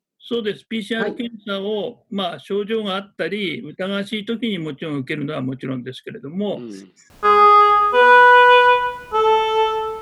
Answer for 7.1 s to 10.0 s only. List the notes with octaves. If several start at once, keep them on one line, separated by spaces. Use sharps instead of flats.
G#4
B4
A4